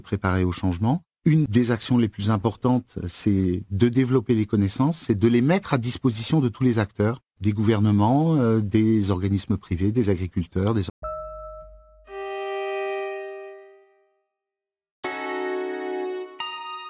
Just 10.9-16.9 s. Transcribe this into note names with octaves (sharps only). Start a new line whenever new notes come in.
G1 D#5 E6
G4 D#5
C#4 D#4 F#4 A4
A#5 D#6